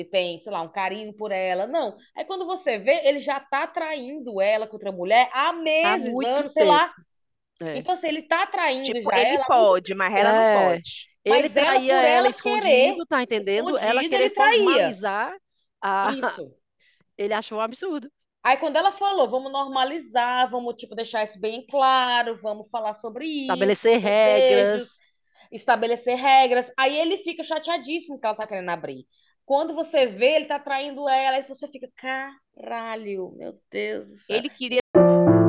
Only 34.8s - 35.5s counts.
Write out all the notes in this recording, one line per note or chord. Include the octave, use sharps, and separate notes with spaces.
F3 D5
A2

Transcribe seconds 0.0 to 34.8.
tem, sei lá, um carinho por ela. Não. Aí quando você vê, ele já tá traindo ela com outra mulher há meses, muito anos, sei lá. É. Então, assim, ele tá traindo Tipo, já ele ela. pode, mas ela É. não pode. Ele Mas ela, traía ela, ela escondido, querer, tá entendendo? ela escondido, querer ele traía. formalizar a... Isso. Ele achou um absurdo. Aí quando ela falou, vamos normalizar, vamos, tipo, deixar isso bem claro, vamos falar sobre isso, Estabelecer regras. Estabelecer regras. Aí ele fica chateadíssimo que ela tá querendo abrir. Quando você vê, ele tá traindo ela, aí você fica, caralho, meu Deus do céu. Ele queria,